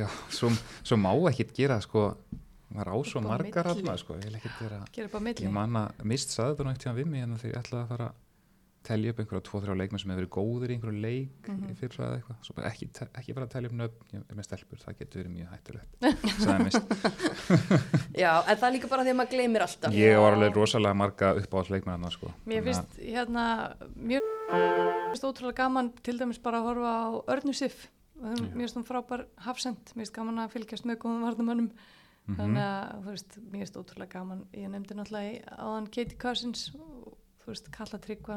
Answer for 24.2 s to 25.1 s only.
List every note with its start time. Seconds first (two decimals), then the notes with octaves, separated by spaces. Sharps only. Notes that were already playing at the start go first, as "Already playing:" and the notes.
Already playing: A4
24.50 F3